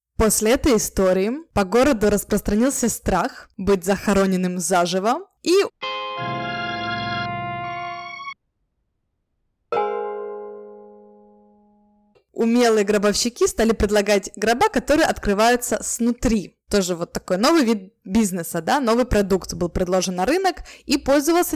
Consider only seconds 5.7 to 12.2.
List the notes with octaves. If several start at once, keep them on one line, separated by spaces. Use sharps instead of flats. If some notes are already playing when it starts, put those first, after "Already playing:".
G#4 C5
C2 A2 E3 F4 F6 G#6
C#6
G#3 A#4 C5 F5 G#5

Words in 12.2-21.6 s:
умелые гробовщики стали предлагать гроба, которые открываются снутри. Тоже вот такой новый вид бизнеса, да, новый продукт был предложен на рынок и пользовался